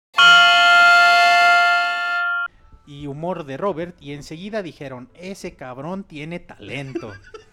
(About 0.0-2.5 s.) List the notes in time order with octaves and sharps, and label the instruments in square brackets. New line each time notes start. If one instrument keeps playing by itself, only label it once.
[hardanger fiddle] F5 A5 [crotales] C#6 F6 F#7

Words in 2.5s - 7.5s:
y humor de Robert. Y enseguida dijeron, ese cabrón tiene talento.